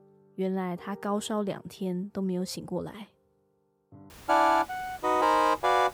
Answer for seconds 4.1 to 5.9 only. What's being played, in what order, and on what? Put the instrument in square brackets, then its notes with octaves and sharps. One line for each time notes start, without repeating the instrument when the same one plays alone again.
[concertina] D4 E4 D5 F#5 G#5 F6
F#5
D#4 F#4 B4 D#5
D#4 A#4 C5 G#5 B5
F#4 B4 D5 F5 G#5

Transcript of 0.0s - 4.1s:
原来他高烧两天都没有醒过来。